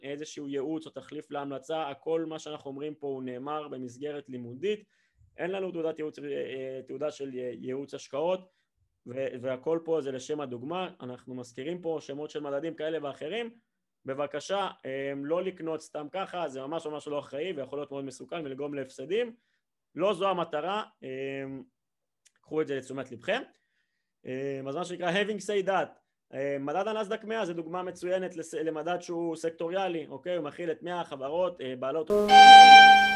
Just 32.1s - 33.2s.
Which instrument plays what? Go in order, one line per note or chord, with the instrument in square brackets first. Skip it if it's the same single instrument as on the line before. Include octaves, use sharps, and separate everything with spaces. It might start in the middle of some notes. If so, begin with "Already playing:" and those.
Already playing: [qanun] G#3
[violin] G5